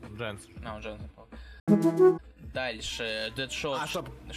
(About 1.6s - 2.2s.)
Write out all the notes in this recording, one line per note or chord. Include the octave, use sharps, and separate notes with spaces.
E3 G#3
E4
F#4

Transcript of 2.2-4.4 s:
Дальше, Deadshot А, стоп.